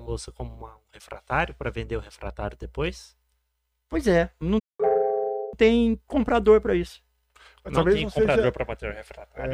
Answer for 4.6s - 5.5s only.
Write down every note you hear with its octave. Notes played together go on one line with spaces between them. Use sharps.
G#4 A4 C5 E5 G5